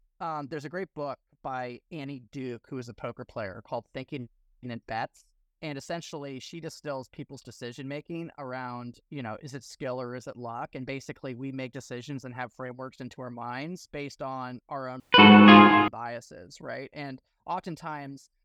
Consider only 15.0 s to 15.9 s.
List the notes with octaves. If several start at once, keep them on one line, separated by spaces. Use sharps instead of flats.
B4
G#2 F#4 A4
F4 G#4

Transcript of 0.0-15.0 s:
Um, there's a great book by Annie Duke, who is a poker player, called Thinking in Bets. And essentially, she distills people's decision making around, you know, is it skill or is it luck? And basically, we make decisions and have frameworks into our minds based on our own